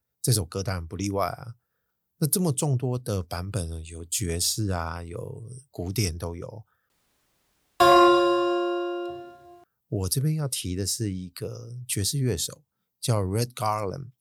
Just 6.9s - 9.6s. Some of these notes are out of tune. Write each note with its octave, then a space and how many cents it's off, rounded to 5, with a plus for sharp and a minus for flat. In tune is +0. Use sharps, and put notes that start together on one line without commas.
F4 +5 C#5 -20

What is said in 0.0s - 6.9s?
这首歌当然不例外啊。那这么众多的版本，有爵士啊，有古典都有。